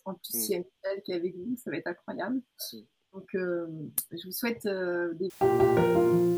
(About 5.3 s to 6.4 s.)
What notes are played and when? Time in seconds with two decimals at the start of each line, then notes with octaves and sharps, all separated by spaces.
5.41 A#2 G4
5.59 A#2 G4
5.77 F3 A#4
5.95 A#2 F4
6.12 F3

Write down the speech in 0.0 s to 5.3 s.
En plus, il y a Michel qui est avec vous, ça va être incroyable. Mm. Donc, euh, je vous souhaite euh,